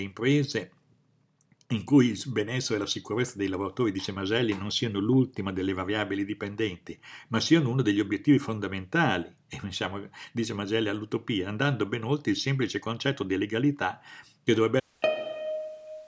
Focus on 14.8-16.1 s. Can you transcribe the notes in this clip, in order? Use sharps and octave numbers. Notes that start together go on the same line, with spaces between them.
D#5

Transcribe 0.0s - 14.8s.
imprese in cui il benessere e la sicurezza dei lavoratori, dice Maselli, non siano l'ultima delle variabili dipendenti, ma siano uno degli obiettivi fondamentali, e pensiamo, dice Maselli, all'utopia, andando ben oltre il semplice concetto di legalità che dovrebbe